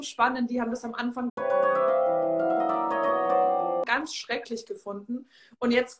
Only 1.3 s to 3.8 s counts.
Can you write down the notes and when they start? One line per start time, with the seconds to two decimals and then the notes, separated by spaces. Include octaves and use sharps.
1.37 C3 B4 C#5
1.50 G3 B4 C#5
1.62 C#5 D#5
1.71 C3 D5 E5
1.88 G3 D#5 F5
2.06 E3
2.22 E3
2.39 F#3 F5
2.50 E5
2.56 A#3 D#5
2.69 D#4 D5 E5
2.90 A#3 C#5 D#5
3.03 B2 C#5 D#5
3.25 F#3 C5 D5
3.42 C4
3.59 F3